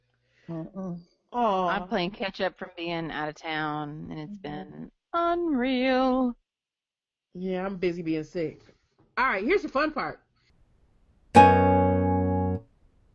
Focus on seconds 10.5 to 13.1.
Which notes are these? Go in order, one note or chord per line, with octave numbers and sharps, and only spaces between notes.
F#2 B3 C#4 D#5 G#5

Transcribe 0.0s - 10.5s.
Mm-mm. Oh, I'm playing catch up from being out of town, and it's mm-hmm. been unreal. yeah, I'm busy being sick. All right, here's the fun part.